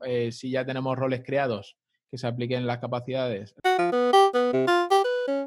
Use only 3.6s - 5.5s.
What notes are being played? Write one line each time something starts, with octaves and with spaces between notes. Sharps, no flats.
F#4
F3
B3
G4
B3
C3
F4
G4
B4
C#4